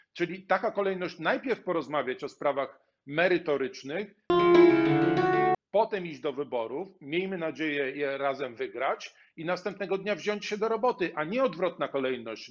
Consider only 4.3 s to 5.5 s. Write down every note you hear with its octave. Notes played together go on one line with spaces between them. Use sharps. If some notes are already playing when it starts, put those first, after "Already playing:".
Already playing: F3 F4
G#3
G#3 E4
C#3
D3
F3
D3 F#4
A3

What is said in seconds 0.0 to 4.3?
Czyli taka kolejność najpierw porozmawiać o sprawach merytorycznych,